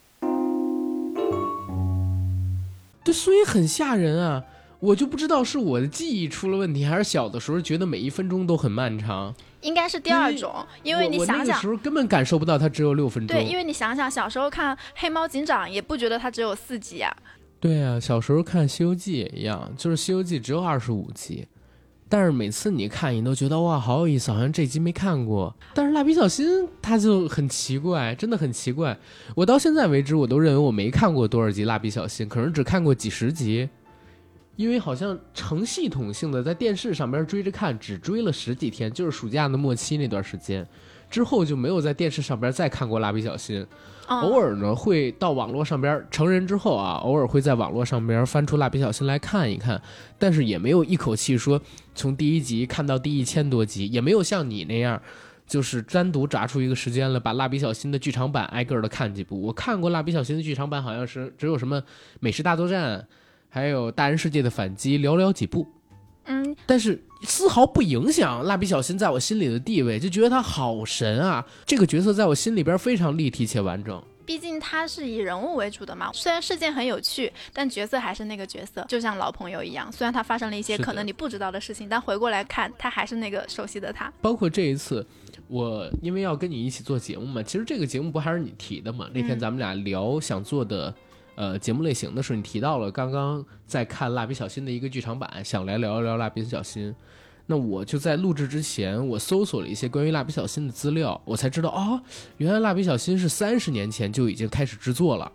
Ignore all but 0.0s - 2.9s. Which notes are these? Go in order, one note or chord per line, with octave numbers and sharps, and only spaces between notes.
C4 D#4 F4
E4 F4 G4 A4 D5
G2 C#6
F#2